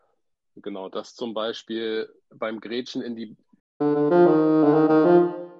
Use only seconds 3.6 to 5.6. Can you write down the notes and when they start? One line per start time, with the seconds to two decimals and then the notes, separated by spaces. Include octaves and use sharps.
3.80 D3
3.95 D3
4.10 F3
4.26 D#3
4.64 D3
4.74 D#3
4.89 D#3
5.05 F3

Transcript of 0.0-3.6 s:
Genau, dass zum Beispiel beim Grätschen in die